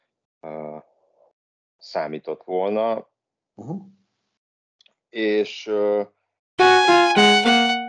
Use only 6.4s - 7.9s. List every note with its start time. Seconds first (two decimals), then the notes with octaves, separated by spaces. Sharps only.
6.59 F#4 G#5
6.88 F4
7.16 G#3 F#5
7.45 A#3 F#5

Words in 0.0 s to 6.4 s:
ö, számított volna. Uh-huh. És ö,